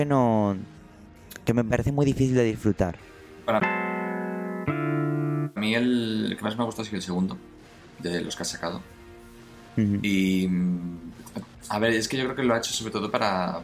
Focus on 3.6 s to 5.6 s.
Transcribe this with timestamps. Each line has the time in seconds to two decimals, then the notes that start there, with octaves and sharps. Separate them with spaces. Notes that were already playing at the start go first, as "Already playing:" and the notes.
3.61 F#3 G#3 B3 C5 A5
4.68 D3 E4 F4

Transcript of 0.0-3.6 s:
no, que me parece muy difícil de disfrutar. Para